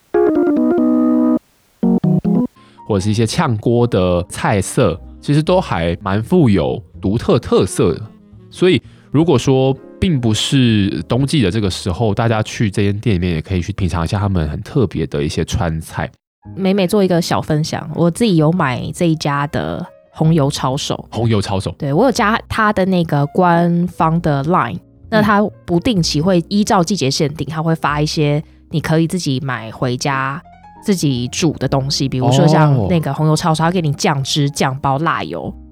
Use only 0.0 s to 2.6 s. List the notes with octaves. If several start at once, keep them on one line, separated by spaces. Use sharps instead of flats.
F4 G#4
D#4
D4 F4
D4
B3 D#4
F4
B3 D#4
F#3 A#3
D#3 F#3
F3 G#3
B3